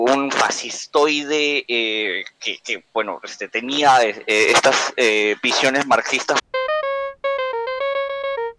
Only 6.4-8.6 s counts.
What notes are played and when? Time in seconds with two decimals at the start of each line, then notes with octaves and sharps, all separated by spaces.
6.54 C5
6.68 D#5
6.82 C#5
7.24 C#5
7.38 C5
7.53 A#4
7.67 C5
7.80 C#5
7.95 C#5
8.09 C#5
8.23 C#5
8.37 A#4